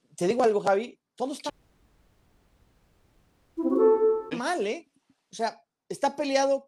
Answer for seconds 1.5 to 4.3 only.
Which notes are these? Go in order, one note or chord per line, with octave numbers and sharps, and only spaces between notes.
E4
C4
F#4
A4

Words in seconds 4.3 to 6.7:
mal, ¿eh? O sea, está peleado